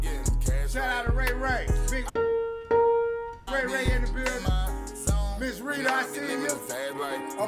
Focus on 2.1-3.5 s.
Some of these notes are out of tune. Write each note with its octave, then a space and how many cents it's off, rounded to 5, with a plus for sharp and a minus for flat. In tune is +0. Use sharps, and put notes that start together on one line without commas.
A#4 -30
A#4 -5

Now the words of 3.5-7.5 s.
Ray be Ray in the building. my zone. Miss Rita, You know I be see you. this fast life. You I